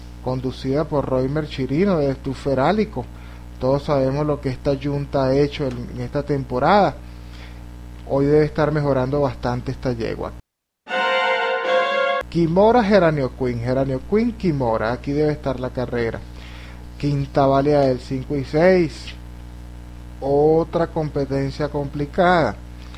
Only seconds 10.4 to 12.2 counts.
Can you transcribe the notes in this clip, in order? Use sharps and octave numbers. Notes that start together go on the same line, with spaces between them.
A#4 C5 F5 F#5 A5 A#5
C5 C#5 F5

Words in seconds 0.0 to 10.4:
conducida por Roymer Chirino de Estuferálico. Todos sabemos lo que esta junta ha hecho en esta temporada. Hoy debe estar mejorando bastante esta yegua.